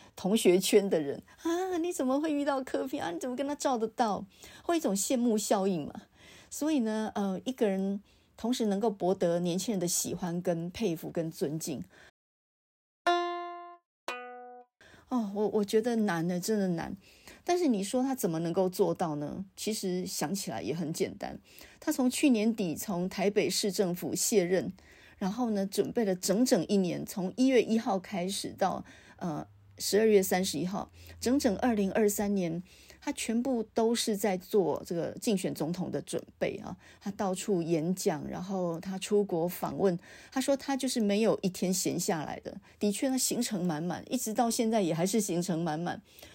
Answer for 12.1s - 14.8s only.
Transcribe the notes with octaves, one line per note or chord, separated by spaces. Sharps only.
F4
B3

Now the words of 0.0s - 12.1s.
同学圈的人啊！你怎么会遇到柯 P 啊？你怎么跟他照得到？会一种羡慕效应嘛？所以呢，呃，一个人同时能够博得年轻人的喜欢、跟佩服、跟尊敬，